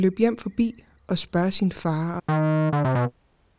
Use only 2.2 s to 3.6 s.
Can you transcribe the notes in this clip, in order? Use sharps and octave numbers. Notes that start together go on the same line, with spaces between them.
D#3
D3
C3
B2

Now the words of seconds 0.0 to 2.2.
løbe hjem forbi og spørge sin far,